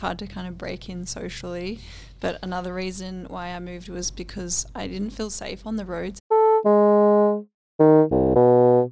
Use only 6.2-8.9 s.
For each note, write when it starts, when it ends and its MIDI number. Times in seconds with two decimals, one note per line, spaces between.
6.31 6.57 69
6.65 7.37 56
7.79 8.02 51
8.11 8.36 36
8.36 8.81 47